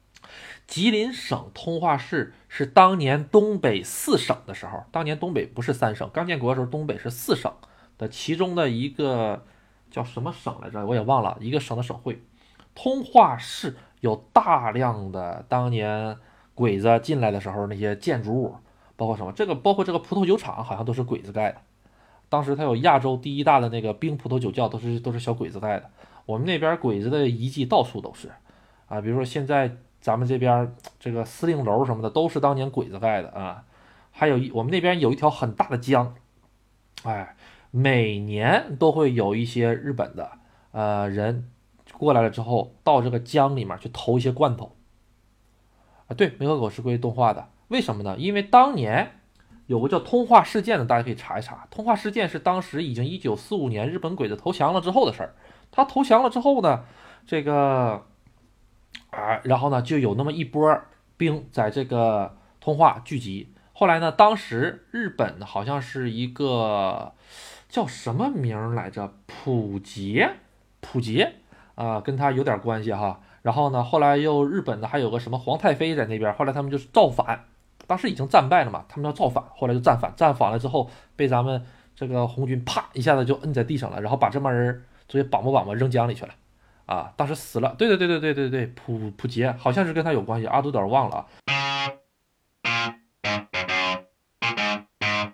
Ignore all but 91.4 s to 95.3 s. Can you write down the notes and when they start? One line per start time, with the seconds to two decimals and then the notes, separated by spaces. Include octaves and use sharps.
91.48 C#3
92.66 A#2
93.25 G#2
93.54 F#2
93.69 F#2
94.43 A#2
94.58 G#2
95.02 G#2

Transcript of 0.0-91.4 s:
吉林省通化市是当年东北四省的时候，当年东北不是三省，刚建国的时候东北是四省的其中的一个叫什么省来着？我也忘了，一个省的省会。通化市有大量的当年鬼子进来的时候那些建筑物，包括什么？这个包括这个葡萄酒厂好像都是鬼子盖的。当时它有亚洲第一大的那个冰葡萄酒窖，都是都是小鬼子盖的。我们那边鬼子的遗迹到处都是啊，比如说现在。咱们这边这个司令楼什么的都是当年鬼子盖的啊，还有一我们那边有一条很大的江，哎，每年都会有一些日本的呃人过来了之后，到这个江里面去投一些罐头啊。对，梅河狗是归动画的，为什么呢？因为当年有个叫通化事件的，大家可以查一查。通化事件是当时已经一九四五年日本鬼子投降了之后的事儿。他投降了之后呢，这个。啊，然后呢，就有那么一波兵在这个通化聚集。后来呢，当时日本好像是一个叫什么名来着？普杰，普杰啊，跟他有点关系哈。然后呢，后来又日本的还有个什么皇太妃在那边。后来他们就是造反，当时已经战败了嘛，他们要造反，后来就战反，战反了之后被咱们这个红军啪一下子就摁在地上了，然后把这帮人作为绑吧绑吧扔江里去了。啊，当时死了，对对对对对对对，普普杰好像是跟他有关系，阿杜有点忘了。